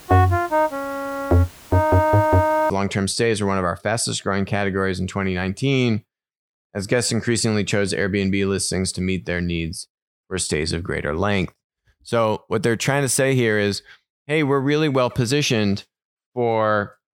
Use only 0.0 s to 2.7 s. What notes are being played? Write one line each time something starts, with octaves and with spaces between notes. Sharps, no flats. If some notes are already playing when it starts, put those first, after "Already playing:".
F#2 F#4
F4
D#4
C#4
F2
F#2 D#4
F#2
G#2
F#2